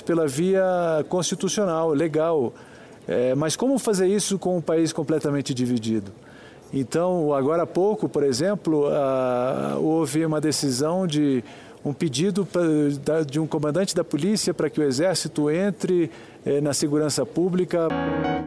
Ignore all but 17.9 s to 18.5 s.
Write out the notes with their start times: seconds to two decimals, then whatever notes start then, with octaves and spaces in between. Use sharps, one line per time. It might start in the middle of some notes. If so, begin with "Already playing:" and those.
Already playing: E2 E3 C#4 F#5
18.07 D#3
18.24 F#5